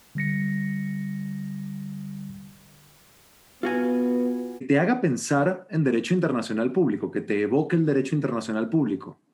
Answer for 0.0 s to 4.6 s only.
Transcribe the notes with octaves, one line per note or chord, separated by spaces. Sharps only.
D3 G3 A#6 C#7
B3 F4 F#4 G#5